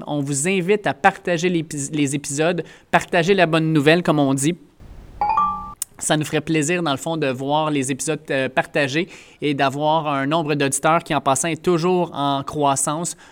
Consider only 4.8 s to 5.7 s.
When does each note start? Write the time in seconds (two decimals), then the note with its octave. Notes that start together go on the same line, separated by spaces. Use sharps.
5.21 G#5
5.29 A5
5.37 D6